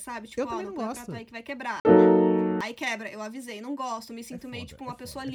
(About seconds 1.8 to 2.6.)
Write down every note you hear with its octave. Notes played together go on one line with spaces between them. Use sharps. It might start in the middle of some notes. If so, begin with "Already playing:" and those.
F#3 A#3 D#4 A4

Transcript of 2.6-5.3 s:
Aí quebra, eu avisei, não gosto, me sinto meio foda, tipo uma é pessoa foda,